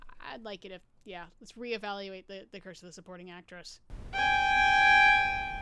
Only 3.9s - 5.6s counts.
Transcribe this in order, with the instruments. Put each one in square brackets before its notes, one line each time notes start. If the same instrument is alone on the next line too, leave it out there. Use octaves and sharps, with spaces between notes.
[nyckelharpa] G5 G#5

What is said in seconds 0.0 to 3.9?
I'd like it if, yeah, let's reevaluate the, the curse of the supporting actress.